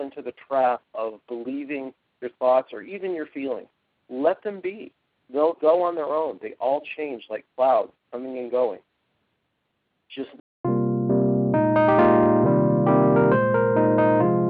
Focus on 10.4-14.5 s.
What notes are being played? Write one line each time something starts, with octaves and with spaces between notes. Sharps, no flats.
C3 G3 A#3 F4
C3 G3 A#3
A#2 G#3 D#4
D#4
G4
A#2 G#3 F4
C3 D#3 G3 A#3
C3 D#3 G3 A#3 G4
A#4
A#2 G#3 C5
A#4
A#2 G#3 D#4
D#4
C3 F3 G#3 F4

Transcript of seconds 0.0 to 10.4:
into the trap of believing your thoughts or even your feelings. Let them be. They'll go on their own. They all change like clouds coming and going. Just